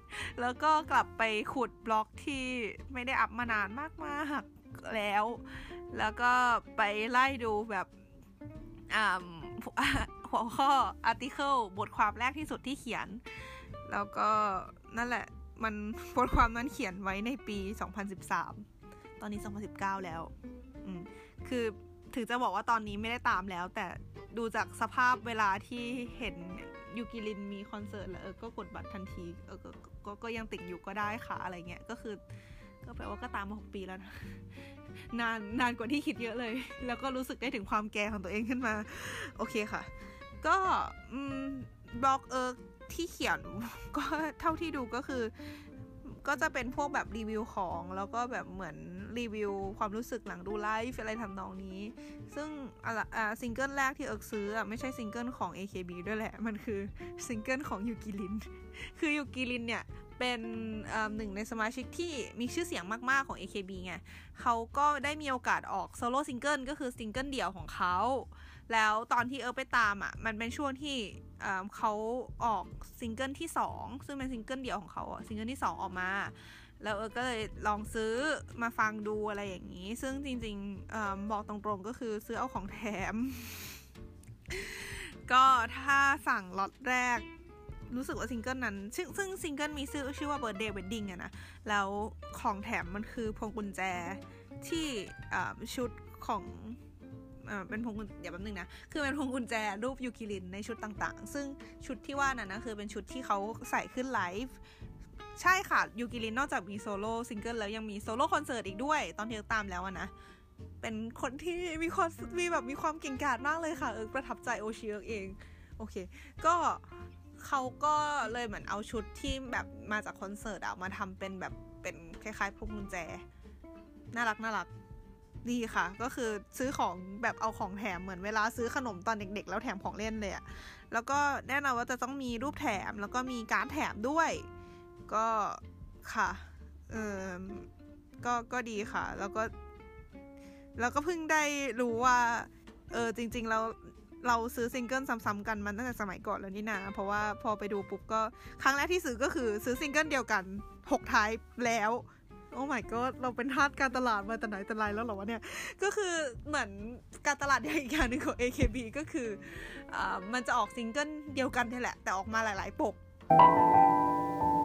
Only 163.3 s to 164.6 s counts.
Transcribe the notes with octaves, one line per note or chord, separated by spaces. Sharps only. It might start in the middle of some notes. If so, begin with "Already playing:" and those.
Already playing: E3 B3 D4 E5 G5
B5
A5
G5
A5